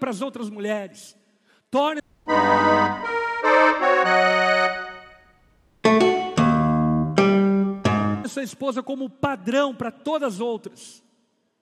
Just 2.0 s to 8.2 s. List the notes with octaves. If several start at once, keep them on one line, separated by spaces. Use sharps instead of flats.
G2 G#3 B3 D#4 B5
A#4
D#4 A4 C5 D5
C4 F#4 C#5
F#3 D#5 F#5 F#6
A3
F#4
D#2
G3
G#2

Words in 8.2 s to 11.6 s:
a sua esposa como padrão para todas as outras.